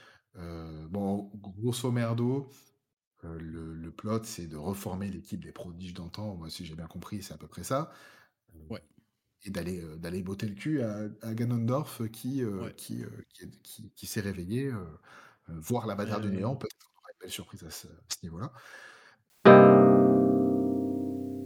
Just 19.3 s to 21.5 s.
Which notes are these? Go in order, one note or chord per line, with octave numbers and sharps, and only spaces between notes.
G2 C3 A#3 D#4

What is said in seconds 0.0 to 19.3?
heu bon, grosso merdo, le le plot, c'est de reformer l'équipe des prodiges d'antan. Moi, si j'ai bien compris, c'est à peu près ça. Ouais. Et d'aller, heu, d'aller botter le cul à à Ganondorf qui, Ouais. qui, qui est qui qui s'est réveillé, voir l'avatar du néant. Peut-être qu'on aura une belle surprise à ce ce niveau-là.